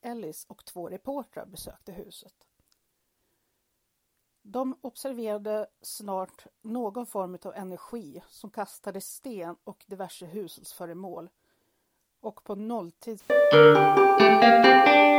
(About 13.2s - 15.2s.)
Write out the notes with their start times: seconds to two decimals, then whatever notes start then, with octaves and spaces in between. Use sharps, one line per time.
13.30 D5
13.53 D3 A#4
13.75 G4
13.97 G4
14.20 A3 G4
14.42 A#3 F5
14.64 C4 G4
14.86 D4 G4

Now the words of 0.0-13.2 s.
Ellis och två reportrar besökte huset. De observerade snart någon form av energi som kastade sten och diverse hushållsföremål och på nolltid